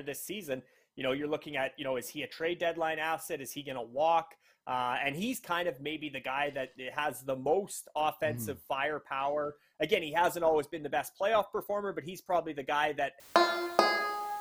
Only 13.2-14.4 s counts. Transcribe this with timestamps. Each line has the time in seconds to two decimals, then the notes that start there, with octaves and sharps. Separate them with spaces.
13.36 F4
13.79 G#4